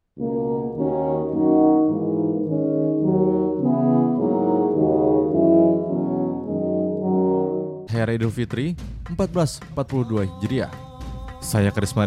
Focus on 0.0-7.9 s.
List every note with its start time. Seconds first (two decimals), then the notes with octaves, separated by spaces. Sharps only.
0.17 C#2 B2 A#3
0.75 D#2 D#3 A#3 C#4 F#4
1.32 F#2 D#3 A#3 D#4 F#4
1.88 G#2 E3 A#3
2.46 D#3 G#3 C#4
3.02 D#2 D#3 F#3
3.59 C#3 E3 B3 E4 G#4
4.17 G#2 F#3 A#3 E4 G#4
4.73 D#2 C#3 G#3 D#4 F#4
5.31 F#2 E3 G#3 C#4 E4
5.87 E2 B2 F#3 C#4
6.44 F#2 D#3 G#3
7.00 F#2 D#3 F#3